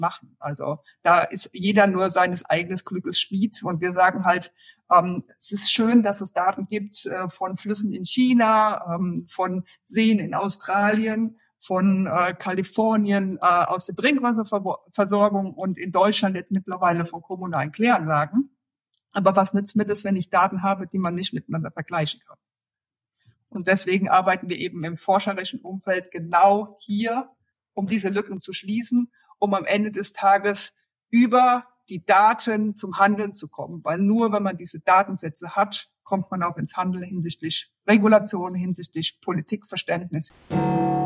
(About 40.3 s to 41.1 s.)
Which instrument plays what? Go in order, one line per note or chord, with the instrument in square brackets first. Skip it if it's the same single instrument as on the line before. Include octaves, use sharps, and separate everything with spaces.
[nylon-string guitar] D2 D3 F#3 [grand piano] E3
[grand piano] E3